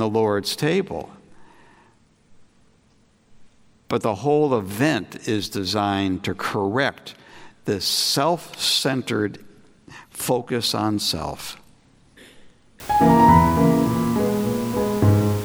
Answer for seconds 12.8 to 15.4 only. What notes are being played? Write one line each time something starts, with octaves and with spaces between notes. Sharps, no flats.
G#5
C#3 E3 A#3
A#5
A#5
E2 B5
C#3 E3 A#3
A#2
G#3 B3
A#2
G#3 B3
G#2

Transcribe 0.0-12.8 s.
the Lord's table. But the whole event is designed to correct this self centered focus on self.